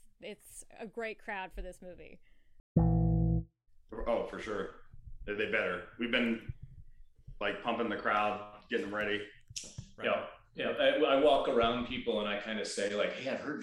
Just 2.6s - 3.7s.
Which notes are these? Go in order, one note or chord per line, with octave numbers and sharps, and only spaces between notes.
A#1 E3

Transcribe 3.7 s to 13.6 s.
Oh, for sure. They better. We've been like pumping the crowd, getting them ready. Right. Yeah. Yeah, I, I, walk around people and I kind of say like, "Hey, I've heard